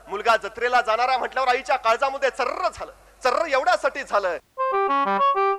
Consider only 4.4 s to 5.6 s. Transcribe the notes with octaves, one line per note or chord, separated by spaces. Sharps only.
C5
G4
C#4
G3
C#5
G4